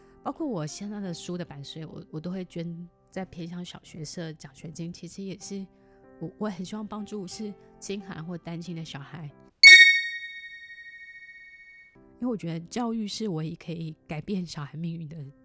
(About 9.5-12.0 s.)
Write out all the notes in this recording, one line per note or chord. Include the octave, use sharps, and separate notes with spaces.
A#6 C#7